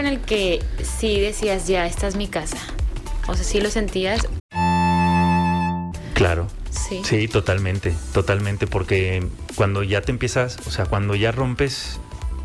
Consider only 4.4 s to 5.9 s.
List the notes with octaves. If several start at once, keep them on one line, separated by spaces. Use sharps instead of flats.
F2 A5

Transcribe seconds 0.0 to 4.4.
en el que sí decías, ya, esta es mi casa. O sea, sí lo sentías.